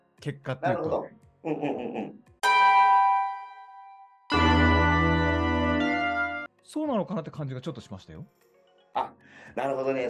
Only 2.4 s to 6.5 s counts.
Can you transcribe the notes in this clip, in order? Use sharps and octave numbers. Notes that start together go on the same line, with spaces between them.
G5 B5
E2 D4 B5
F5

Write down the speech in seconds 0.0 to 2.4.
結果っていうかなるほど、。うんうんうんうん。